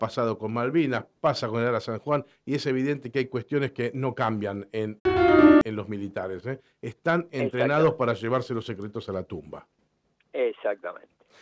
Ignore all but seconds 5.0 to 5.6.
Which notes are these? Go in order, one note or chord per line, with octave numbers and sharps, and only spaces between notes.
F#4
F4
D#4
D4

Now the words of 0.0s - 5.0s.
pasado con Malvinas, pasa con el Ara San Juan, y es evidente que hay cuestiones que no cambian en,